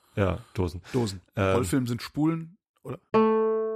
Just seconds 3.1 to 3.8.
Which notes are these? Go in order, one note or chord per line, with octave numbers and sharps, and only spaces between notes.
A3